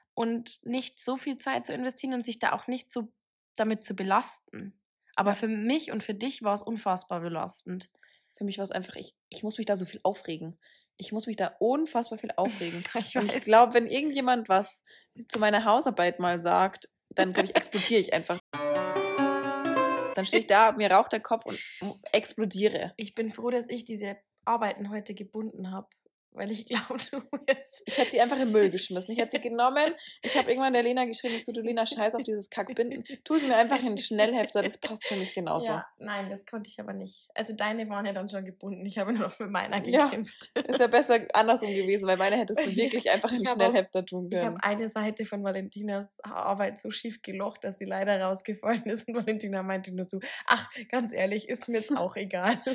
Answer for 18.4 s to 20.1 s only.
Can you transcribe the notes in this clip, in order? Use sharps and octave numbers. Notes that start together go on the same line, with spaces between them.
D3
F#3
G4
C#4
C#4
E4
C5
B4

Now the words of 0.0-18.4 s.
und nicht so viel Zeit zu investieren und sich da auch nicht so damit zu belasten. Aber für mich und für dich war es unfassbar belastend. Für mich war es einfach, ich, ich muss mich da so viel aufregen. Ich muss mich da unfassbar viel aufregen. Ich Und ich glaube, wenn irgendjemand was zu meiner Hausarbeit mal sagt, dann glaube ich, explodiere ich einfach.